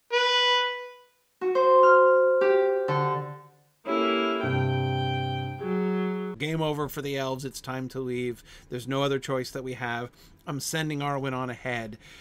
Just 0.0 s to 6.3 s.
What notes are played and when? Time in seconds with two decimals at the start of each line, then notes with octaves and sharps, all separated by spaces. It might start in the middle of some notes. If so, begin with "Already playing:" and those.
0.13 B4
1.41 F#4
1.55 C5
1.83 F6
2.41 G4
2.88 D3
3.86 A#3 C#4 E4 G4 A4
4.43 G2 C3 G5
5.60 F#3 G#4